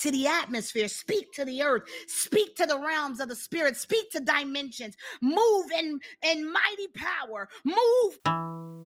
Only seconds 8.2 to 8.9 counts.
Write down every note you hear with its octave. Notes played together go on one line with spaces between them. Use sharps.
E3